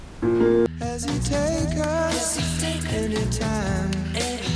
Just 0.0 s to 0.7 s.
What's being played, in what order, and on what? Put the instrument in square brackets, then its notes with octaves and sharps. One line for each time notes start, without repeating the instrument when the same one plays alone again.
[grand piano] A#2 [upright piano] F3
[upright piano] A#3